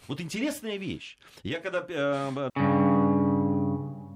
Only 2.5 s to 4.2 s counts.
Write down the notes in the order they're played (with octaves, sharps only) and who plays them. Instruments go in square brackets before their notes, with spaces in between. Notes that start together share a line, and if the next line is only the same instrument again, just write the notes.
[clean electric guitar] G2 C#3